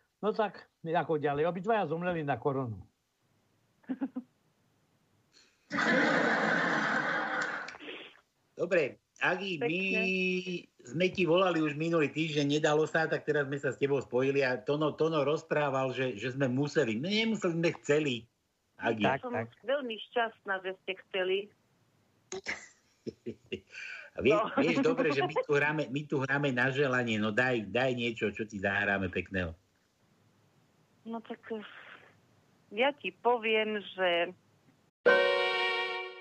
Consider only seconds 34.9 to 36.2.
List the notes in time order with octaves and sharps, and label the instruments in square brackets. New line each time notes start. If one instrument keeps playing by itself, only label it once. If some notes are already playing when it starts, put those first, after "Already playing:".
[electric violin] F#4 A#4 [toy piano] B4 C#5 C6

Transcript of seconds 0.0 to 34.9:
no tak ako ďalej, obidvaja zomreli na koronu. Dobre, Agi, my sme ti volali už minulý týždeň, nedalo sa, tak teraz sme sa s tebou spojili a Tono, Tono rozprával, že, že sme museli. My nemuseli, sme chceli. Tak, som tak. veľmi šťastná, že ste chceli. A vie, no. Vieš dobre, že my tu, hráme, my tu hráme na želanie, no daj, daj niečo, čo ti zahráme pekného. No tak ja ti poviem, že